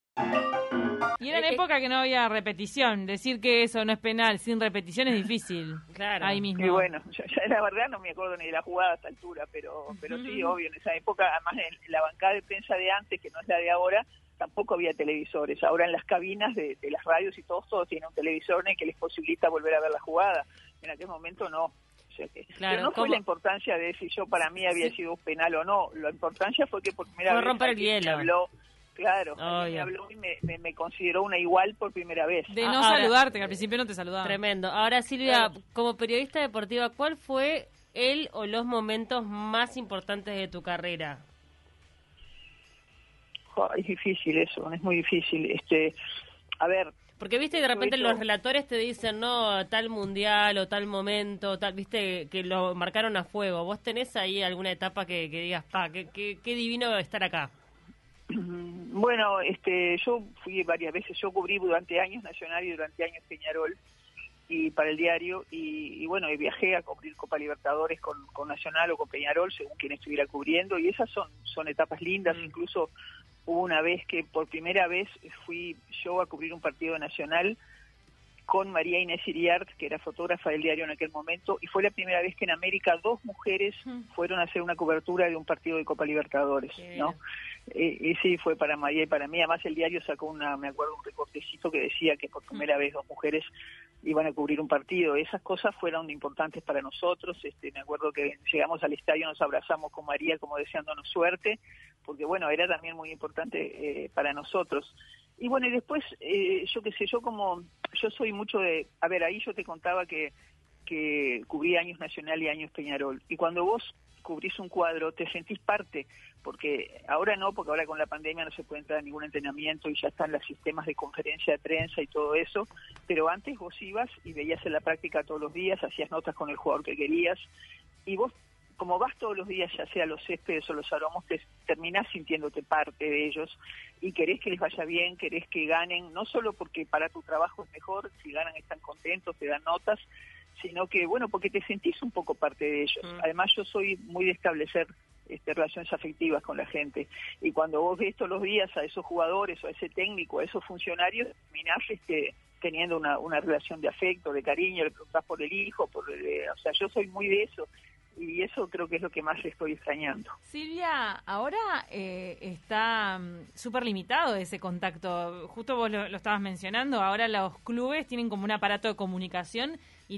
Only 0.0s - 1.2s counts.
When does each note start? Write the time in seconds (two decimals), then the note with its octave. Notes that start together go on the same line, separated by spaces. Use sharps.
0.17 C2 A#2 G#5 A5
0.31 C4 D#5 D6 F7
0.53 C5 G5
0.71 G1 A#2 B3 F#6
0.85 G#4
1.01 F5 A#5 D6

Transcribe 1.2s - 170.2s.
Y era en época que no había repetición, decir que eso no es penal sin repetición es difícil. claro. Ahí mismo. Y bueno, ya, la verdad no me acuerdo ni de la jugada a esta altura, pero, pero sí, obvio, en esa época, además en la bancada de prensa de antes, que no es la de ahora, tampoco había televisores. Ahora en las cabinas de, las radios y todos, todos tienen un televisor que les posibilita volver a ver la jugada. En aquel momento no. pero no fue la importancia de si yo para mí había sido un penal o no. La importancia fue que por primera vez romper el hielo. habló, claro, me habló y me, consideró una igual por primera vez. De no saludarte, que al principio no te saludaba. Tremendo. Ahora, Silvia, como periodista deportiva, ¿cuál fue el o los momentos más importantes de tu carrera? Es difícil eso, es muy difícil. Este, a ver. Porque viste de repente los relatores te dicen, no, tal mundial o tal momento, tal, viste que lo marcaron a fuego. ¿Vos tenés ahí alguna etapa que, digas, pa, qué, qué, qué divino estar acá? Bueno, este, yo fui varias veces, yo cubrí durante años Nacional y durante años Peñarol y para el diario y, bueno, viajé a cubrir Copa Libertadores con, con, Nacional o con Peñarol según quien estuviera cubriendo y esas son, son etapas lindas, mm. incluso Hubo una vez que por primera vez fui yo a cubrir un partido nacional con María Inés Iriart, que era fotógrafa del diario en aquel momento, y fue la primera vez que en América dos mujeres fueron a hacer una cobertura de un partido de Copa Libertadores, ¿no? Y, sí, fue para María y para mí. Además, el diario sacó una, me acuerdo, un recortecito que decía que por primera vez dos mujeres iban a cubrir un partido. Esas cosas fueron importantes para nosotros. Este, me acuerdo que llegamos al estadio, nos abrazamos con María como deseándonos suerte porque bueno, era también muy importante eh, para nosotros. Y bueno, y después, eh, yo qué sé, yo como, yo soy mucho de, a ver, ahí yo te contaba que, que cubrí años Nacional y años Peñarol, y cuando vos cubrís un cuadro, te sentís parte, porque ahora no, porque ahora con la pandemia no se puede entrar a ningún entrenamiento y ya están los sistemas de conferencia de prensa y todo eso, pero antes vos ibas y veías en la práctica todos los días, hacías notas con el jugador que querías, y vos como vas todos los días, ya sea los céspedes o los aromos, te terminás sintiéndote parte de ellos y querés que les vaya bien, querés que ganen, no solo porque para tu trabajo es mejor, si ganan están contentos, te dan notas, sino que, bueno, porque te sentís un poco parte de ellos. Mm. Además, yo soy muy de establecer este, relaciones afectivas con la gente. Y cuando vos ves todos los días a esos jugadores o a ese técnico, a esos funcionarios, terminás este, teniendo una, una relación de afecto, de cariño, le preguntás por el hijo, por o sea, yo soy muy de eso y eso creo que es lo que más estoy extrañando. Silvia, ahora eh, está mm, súper limitado ese contacto. Justo vos lo, estabas mencionando, ahora los clubes tienen como un aparato de comunicación y